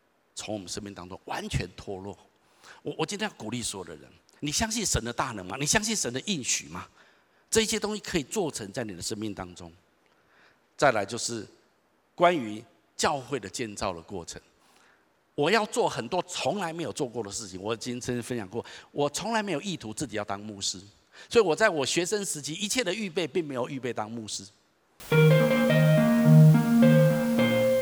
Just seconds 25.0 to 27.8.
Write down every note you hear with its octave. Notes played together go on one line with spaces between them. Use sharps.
D#3 A#4
C5
A#3
C5
D#3 D#5
A#3
D#3
A#3
D#3 C5
A#3
A#2 C5